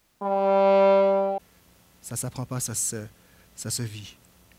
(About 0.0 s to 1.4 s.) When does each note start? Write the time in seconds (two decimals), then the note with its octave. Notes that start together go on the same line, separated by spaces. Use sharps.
0.23 G3